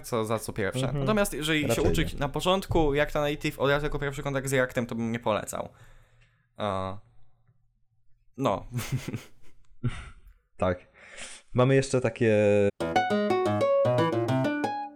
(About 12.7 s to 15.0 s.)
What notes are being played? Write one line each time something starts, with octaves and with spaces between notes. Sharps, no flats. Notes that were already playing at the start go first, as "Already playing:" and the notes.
E2
F#5
G#3
F#4
G#2
C#5
B2
E3
A#2
C3
D4
G#5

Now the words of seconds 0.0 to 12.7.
Co za co pierwsze. Mhm. Natomiast jeżeli Raczej się uczyć nie. na początku jak ta native od razu jako pierwszy kontakt z Reactem, to bym nie polecał. Uh, no. tak. Mamy jeszcze takie,